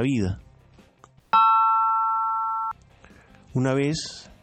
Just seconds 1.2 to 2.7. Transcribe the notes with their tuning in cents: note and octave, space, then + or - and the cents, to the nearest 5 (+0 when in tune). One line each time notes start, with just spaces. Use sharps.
A5 +25 C#6 +0 E6 +30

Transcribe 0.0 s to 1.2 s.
vida.